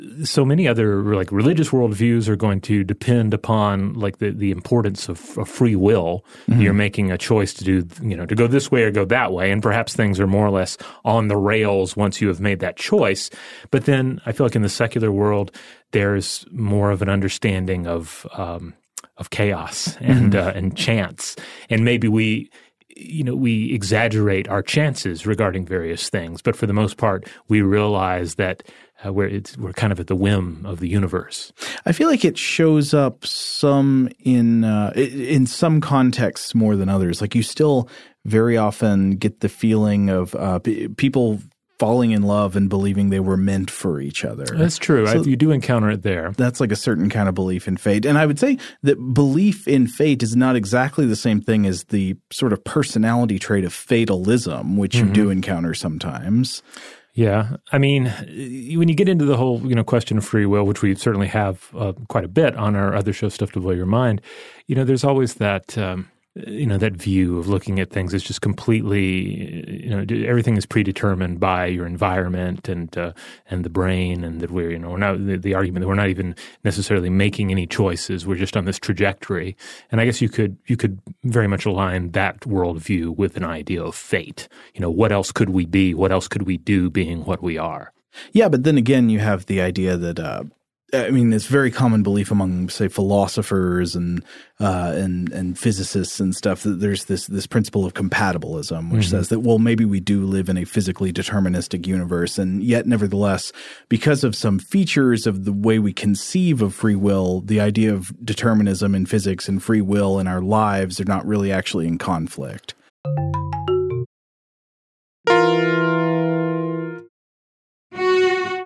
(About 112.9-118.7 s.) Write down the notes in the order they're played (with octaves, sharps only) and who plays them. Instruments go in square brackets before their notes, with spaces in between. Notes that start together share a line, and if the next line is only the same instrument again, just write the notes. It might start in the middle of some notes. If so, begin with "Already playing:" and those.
[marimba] D3
F#2
B5
G#5
F#4
B2
[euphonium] E3 [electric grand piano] F4 A#4
[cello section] F#4